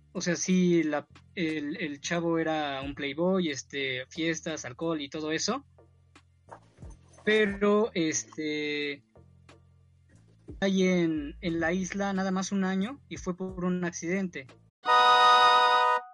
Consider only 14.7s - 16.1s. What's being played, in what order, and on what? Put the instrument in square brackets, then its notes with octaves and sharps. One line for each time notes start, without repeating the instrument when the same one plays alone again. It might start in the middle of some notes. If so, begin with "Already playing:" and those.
[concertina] B4 D#5 A#5 [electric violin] F#5 D#6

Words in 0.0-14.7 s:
o sea, sí, la- el, el chavo era un playboy, este, fiestas, alcohol y todo eso. Pero, este, ahí en, en la isla nada más un año y fue por un accidente.